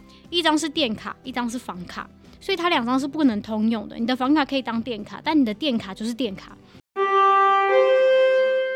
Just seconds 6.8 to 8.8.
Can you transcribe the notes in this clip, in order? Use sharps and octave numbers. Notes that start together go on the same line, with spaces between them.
G4
C5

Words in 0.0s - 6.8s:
一张是电卡，一张是房卡，所以它两张是不能通用的。你的房卡可以当电卡，但你的电卡就是电卡。